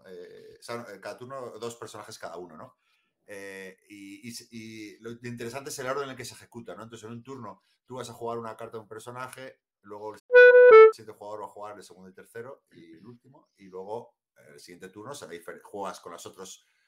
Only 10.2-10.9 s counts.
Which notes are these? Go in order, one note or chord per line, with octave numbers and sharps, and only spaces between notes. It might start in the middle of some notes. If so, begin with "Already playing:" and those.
B4
B4
A4